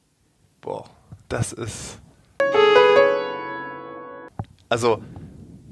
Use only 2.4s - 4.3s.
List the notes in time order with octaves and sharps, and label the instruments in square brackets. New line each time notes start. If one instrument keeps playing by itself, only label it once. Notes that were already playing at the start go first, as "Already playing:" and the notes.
Already playing: [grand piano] C#5
[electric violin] G#4 [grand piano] A4
[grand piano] B4
C#5